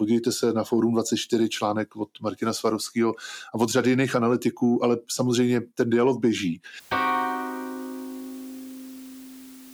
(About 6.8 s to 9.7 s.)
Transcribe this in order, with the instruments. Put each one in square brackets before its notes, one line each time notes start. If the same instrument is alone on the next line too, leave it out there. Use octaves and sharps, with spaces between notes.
[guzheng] C4 D#4 F#4 G4 G5 G#5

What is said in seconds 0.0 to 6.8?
Podívejte se na Forum 24 článek od Martina Svarovského a od řady jiných analytiků, ale samozřejmě ten dialog běží.